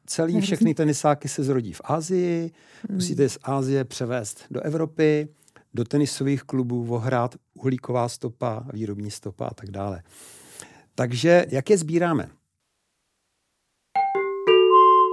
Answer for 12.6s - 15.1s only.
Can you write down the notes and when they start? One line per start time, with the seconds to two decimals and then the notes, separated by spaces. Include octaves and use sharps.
13.96 G5
14.15 G4
14.47 F#4 A4 F7
14.71 C6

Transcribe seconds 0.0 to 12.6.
celý všechny tenisáky se zrodí v Ázii, hmm. musíte je z Ázie převést do Evropy, do tenisových klubů, vohrát uhlíková stopa, výrobní stopa a tak dále. Takže jak je sbíráme?